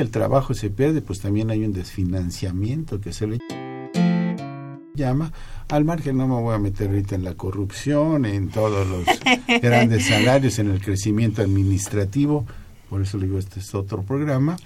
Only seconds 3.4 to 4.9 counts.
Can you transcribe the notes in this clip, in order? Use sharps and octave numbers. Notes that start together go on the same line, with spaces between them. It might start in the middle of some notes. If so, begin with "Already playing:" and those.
Already playing: E4
C3
F3 A3 C4
C#3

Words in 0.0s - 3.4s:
el trabajo se pierde, pues también hay un desfinanciamiento que se le